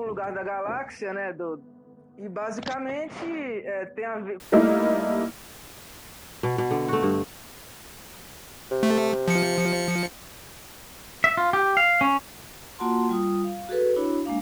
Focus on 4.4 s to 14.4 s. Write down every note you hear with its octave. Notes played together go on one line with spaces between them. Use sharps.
G3 A3 A#3 D#4 E4
B2
B2
D3
A3 F#4
G2
C3
A3
F3 C#7
E5
F4
G4
F5
C#4
A#3 F4 F#4 F#5 A5 C6
G3 F4 D#6
F5
F#4 G#4 A4 B4
D4 E4 F#4 C#5 B5
G#3 A#3 D4 F5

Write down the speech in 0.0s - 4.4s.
lugar da galáxia, né? Do, e basicamente é, tem a ver-